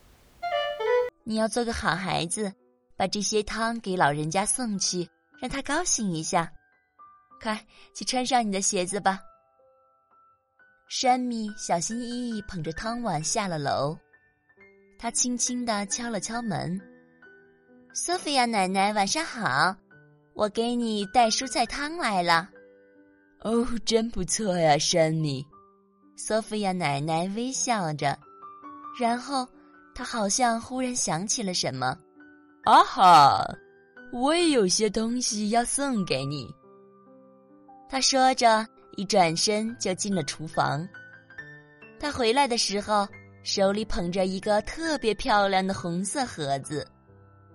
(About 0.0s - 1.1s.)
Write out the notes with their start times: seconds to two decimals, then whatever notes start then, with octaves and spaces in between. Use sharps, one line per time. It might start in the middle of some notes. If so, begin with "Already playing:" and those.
0.43 F5
0.52 D5
0.80 A4
0.87 B4